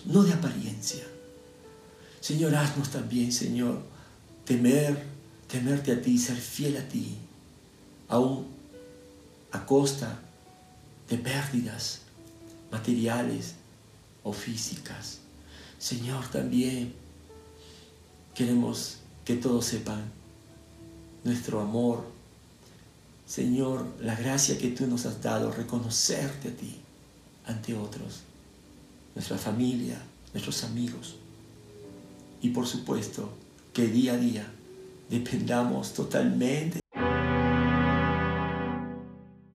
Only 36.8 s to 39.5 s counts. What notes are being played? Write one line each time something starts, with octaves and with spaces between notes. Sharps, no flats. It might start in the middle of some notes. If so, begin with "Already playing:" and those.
E2 C3 G3 B3 C#4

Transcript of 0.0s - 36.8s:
no de apariencia. Señor, haznos también, Señor, temer, temerte a ti, ser fiel a ti, aún a costa de pérdidas materiales o físicas. Señor, también queremos que todos sepan nuestro amor. Señor, la gracia que tú nos has dado, reconocerte a ti ante otros, nuestra familia, nuestros amigos. Y por supuesto, que día a día dependamos totalmente